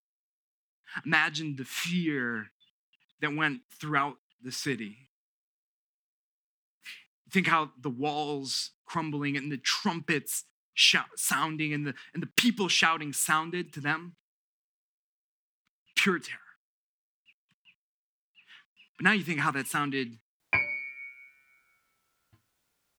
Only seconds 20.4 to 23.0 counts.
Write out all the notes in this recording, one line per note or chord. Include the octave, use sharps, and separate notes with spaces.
C#7 D7